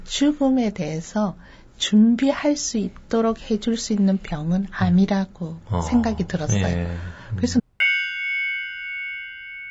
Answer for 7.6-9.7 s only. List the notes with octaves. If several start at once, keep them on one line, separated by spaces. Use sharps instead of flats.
F#6 G6 C7 C#7 F7 F#7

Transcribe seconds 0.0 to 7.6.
죽음에 대해서 준비할 수 있도록 해줄 수 있는 병은 암이라고 어. 생각이 들었어요. 예. 그래서